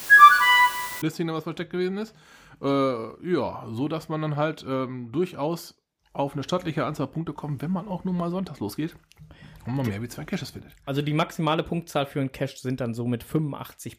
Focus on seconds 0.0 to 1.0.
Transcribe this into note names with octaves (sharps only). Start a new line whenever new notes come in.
G#6
D6
F#6
B5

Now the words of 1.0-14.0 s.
Listing noch was versteckt gewesen ist. Äh, ja, so dass man dann halt ähm, durchaus auf eine stattliche Anzahl Punkte kommt, wenn man auch nur mal sonntags losgeht und man mehr wie zwei Caches findet. Also die maximale Punktzahl für einen Cache sind dann somit 85